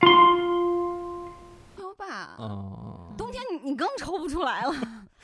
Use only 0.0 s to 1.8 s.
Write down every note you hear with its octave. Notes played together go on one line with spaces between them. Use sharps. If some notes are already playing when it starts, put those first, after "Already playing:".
F4 C6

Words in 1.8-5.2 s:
秋吧，哦，冬天你你更抽不出来了。